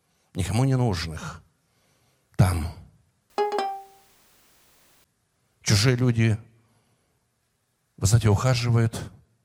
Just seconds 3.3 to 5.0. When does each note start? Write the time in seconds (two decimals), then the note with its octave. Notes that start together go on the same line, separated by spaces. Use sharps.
3.38 G#4
3.52 G#4
3.58 G4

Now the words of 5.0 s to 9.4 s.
чужие люди вы знаете, ухаживают.